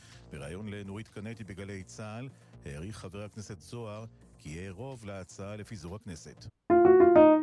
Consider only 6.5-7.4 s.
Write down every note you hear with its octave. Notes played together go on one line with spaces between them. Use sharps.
F4
F#4
F4
D#4